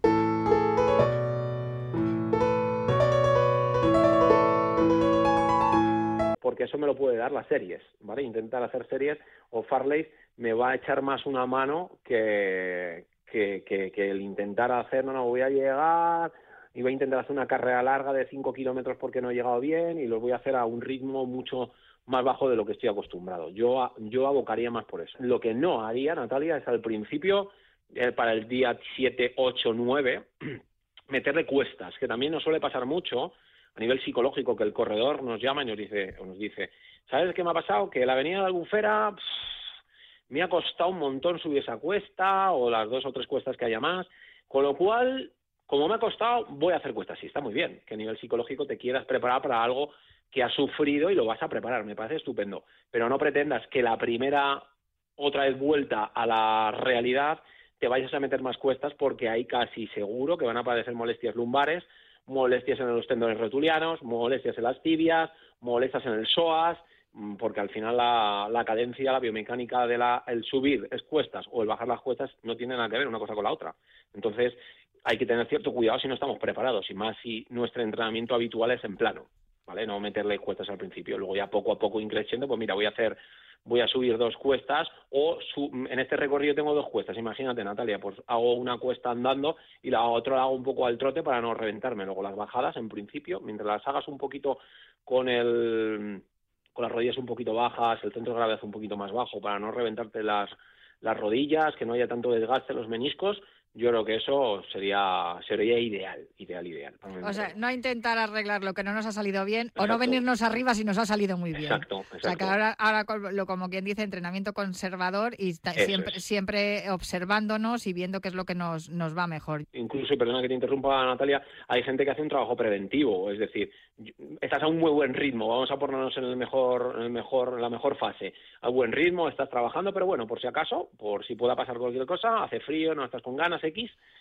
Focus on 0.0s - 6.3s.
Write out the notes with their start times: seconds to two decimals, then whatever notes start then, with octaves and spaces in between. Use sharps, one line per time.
0.04 A2 E3 A4
0.46 G#4
0.51 A4
0.77 B4
0.88 C#5
0.99 B2 D5
1.94 A2 E3
2.33 A4
2.40 B4
2.88 B2 C#5
3.00 D5
3.12 C#5
3.24 C#5
3.35 B4
3.74 B4
3.83 A2 E3 C#5
3.94 E5
4.04 D5
4.13 C#5
4.21 B4
4.30 A4
4.77 A2 E3 B4
4.90 B4
5.01 C#5
5.13 C#5
5.25 G#5
5.37 C#6
5.49 B5
5.61 A5
5.72 A2 E3 G#5
6.19 E5